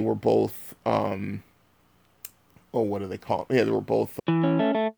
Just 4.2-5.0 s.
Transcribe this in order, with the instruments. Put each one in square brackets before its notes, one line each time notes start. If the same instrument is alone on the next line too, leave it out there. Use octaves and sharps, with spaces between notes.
[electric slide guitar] E3
C#4
A3
A3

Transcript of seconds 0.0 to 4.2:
were both um oh what do they call it? Yeah, they were both